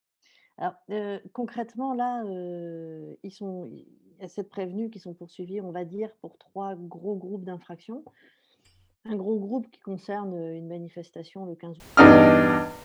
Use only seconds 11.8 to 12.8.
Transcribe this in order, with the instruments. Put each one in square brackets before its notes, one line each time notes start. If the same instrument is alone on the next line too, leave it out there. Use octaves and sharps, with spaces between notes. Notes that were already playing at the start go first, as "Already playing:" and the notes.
[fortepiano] E2 G2 D4 D#4 D#5 F6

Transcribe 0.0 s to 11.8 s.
Alors euh, concrètement là, ils sont sept prévenus qui sont poursuivis, on va dire, pour trois gros groupes d'infractions. Un gros groupe qui concerne une manifestation le 15